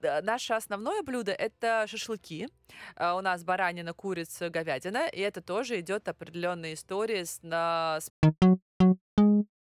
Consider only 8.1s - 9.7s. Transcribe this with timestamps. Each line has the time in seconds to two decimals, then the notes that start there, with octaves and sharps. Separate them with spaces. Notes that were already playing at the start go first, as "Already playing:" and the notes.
8.23 D#3
8.42 F#3
8.80 F#3
9.18 G#3